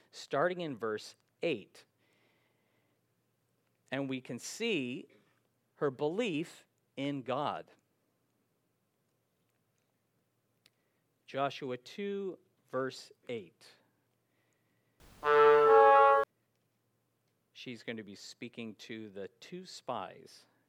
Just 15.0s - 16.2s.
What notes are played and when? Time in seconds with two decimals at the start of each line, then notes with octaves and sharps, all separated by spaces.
15.24 D3 A4
15.67 C#4